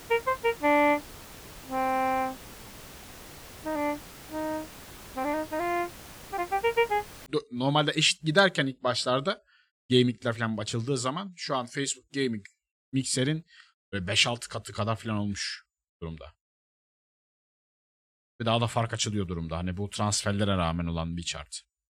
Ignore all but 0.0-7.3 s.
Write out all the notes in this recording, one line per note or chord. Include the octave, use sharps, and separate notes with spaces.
A#4
C5
A#4
D4
C4
D#4
D4
D#4
C4
D4
D#4
D#4
F4
G4
F4
G4
A#4
A#4
G#4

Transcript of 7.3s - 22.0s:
normalde eşit giderken ilk başlarda gaming'ler falan açıldığı zaman şu an Facebook Gaming Mixer'in böyle 5-6 katı kadar falan olmuş durumda. Ve daha da fark açılıyor durumda. Hani bu transferlere rağmen olan bir chart.